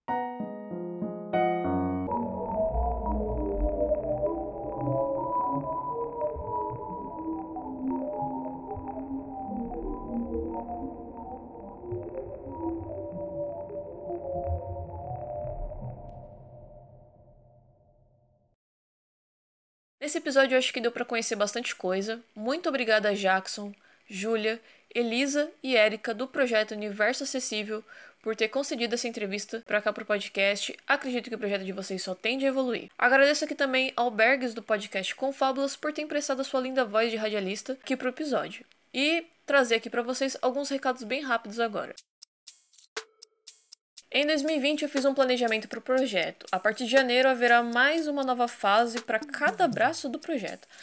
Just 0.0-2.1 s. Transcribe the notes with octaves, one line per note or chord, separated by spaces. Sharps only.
B3 F#5 A#5
G#3
F3
G#3
F3 D#5 F#5
F#2